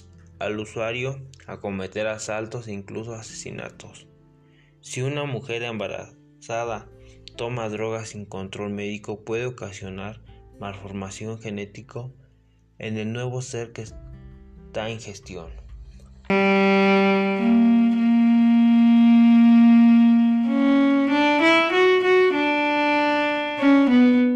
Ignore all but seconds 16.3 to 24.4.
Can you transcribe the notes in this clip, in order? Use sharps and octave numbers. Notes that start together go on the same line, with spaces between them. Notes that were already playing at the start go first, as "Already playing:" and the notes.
Already playing: G3
A#3
A#3
C#4
D4
E4
F#4
F#4
D4
C#4
B3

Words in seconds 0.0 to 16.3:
al usuario a cometer asaltos e incluso asesinatos. Si una mujer embarazada toma drogas sin control médico puede ocasionar malformación genética en el nuevo ser que está en gestión.